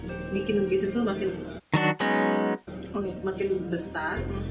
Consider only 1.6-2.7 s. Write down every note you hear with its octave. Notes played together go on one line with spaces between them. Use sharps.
D#3 F#3 D4 F#4
F#3 G#3 B3 C#4 D#4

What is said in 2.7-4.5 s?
okay. makin besar?